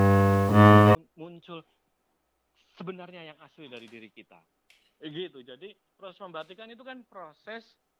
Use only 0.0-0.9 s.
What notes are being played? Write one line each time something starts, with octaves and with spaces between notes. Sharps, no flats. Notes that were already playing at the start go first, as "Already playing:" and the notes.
Already playing: G2
G#2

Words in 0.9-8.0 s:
muncul sebenarnya yang asli dari diri kita. Gitu. Jadi proses membatikan itu kan proses